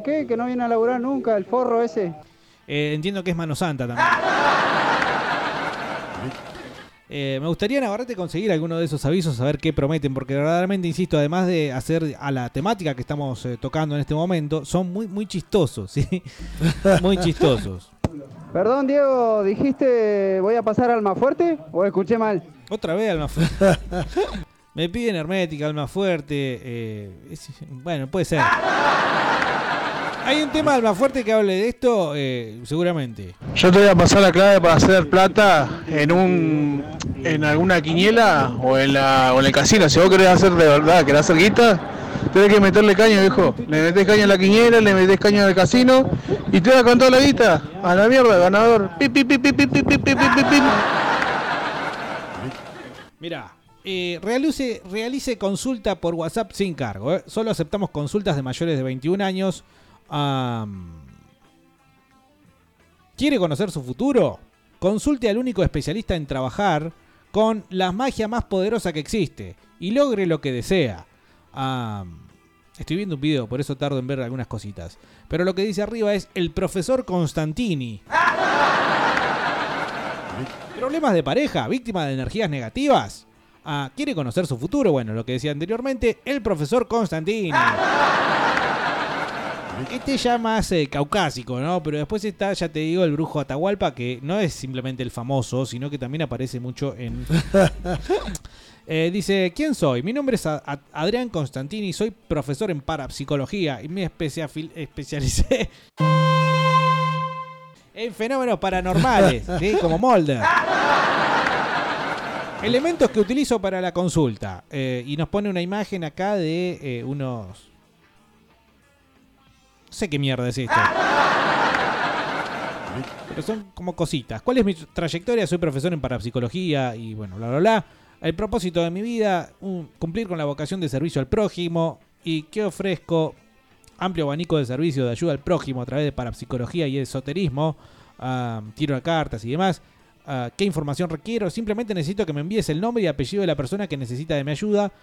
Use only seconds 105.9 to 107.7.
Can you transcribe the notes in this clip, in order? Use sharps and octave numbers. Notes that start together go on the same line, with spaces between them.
D#3 C5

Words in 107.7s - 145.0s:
en fenómenos paranormales, ¿sí? como Mulder. Elementos que utilizo para la consulta. Eh, y nos pone una imagen acá de eh, unos... No sé qué mierda es esto. Son como cositas. ¿Cuál es mi trayectoria? Soy profesor en parapsicología y bueno, bla, bla, bla. El propósito de mi vida, cumplir con la vocación de servicio al prójimo. ¿Y qué ofrezco? Amplio abanico de servicio de ayuda al prójimo a través de parapsicología y esoterismo. ah, tiro de cartas y demás. Ah, ¿Qué información requiero? Simplemente necesito que me envíes el nombre y apellido de la persona que necesita de mi ayuda,